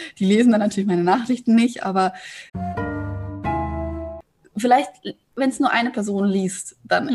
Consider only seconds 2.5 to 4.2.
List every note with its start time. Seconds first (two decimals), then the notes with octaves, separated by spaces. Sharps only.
2.55 F#2 F#3 F5
2.77 D2 G2 A3 D4 A#4 D#5 B5
3.44 D#2 C3 G#3 E4 F4 E5 G#5